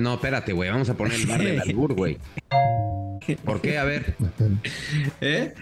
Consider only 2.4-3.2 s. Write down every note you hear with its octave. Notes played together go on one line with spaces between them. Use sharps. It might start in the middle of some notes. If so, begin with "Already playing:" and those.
C3 C#5 F5 A#5
A#2
G#2
G2